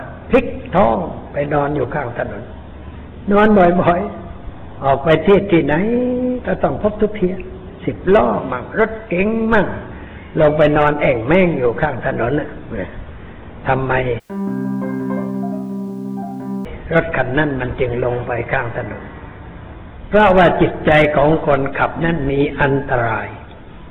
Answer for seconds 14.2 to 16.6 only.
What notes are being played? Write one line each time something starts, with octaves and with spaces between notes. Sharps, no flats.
G3
C3
G3
C3 C5
G3
C5
C3 D5
G3
F5
C3 D#5
G3
C3
G3
G5
C3 F5
G3